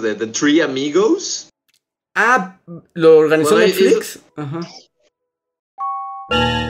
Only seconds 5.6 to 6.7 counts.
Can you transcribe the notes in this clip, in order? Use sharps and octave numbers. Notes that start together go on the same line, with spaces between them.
G5 C#6
D#2 A#2 B4 G#5 A5 A#6 F7 F#7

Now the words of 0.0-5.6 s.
de The Three Amigos. Ah, ¿lo organizó Bueno, Netflix? Ajá.